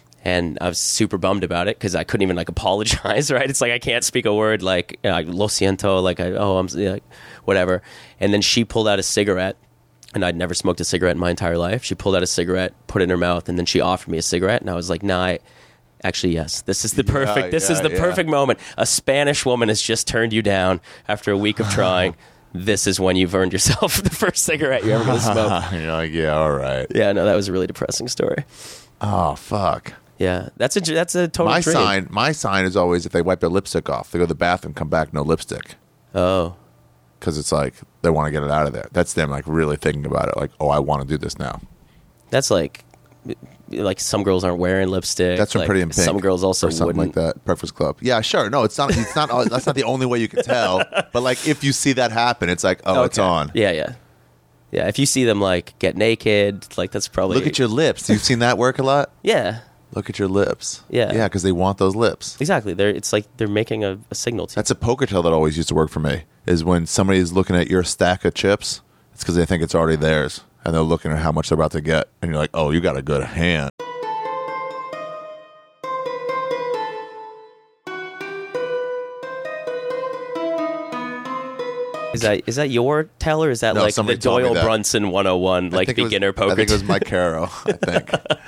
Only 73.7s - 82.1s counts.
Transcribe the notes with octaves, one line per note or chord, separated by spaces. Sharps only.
B4
A4
C5
C5
C5
D#5
C5
B4
C5
B4
A4
F#4
G4
B4
C5
D#5
B4
C5
B4
E4
D#4
B3
C4
B4
D#5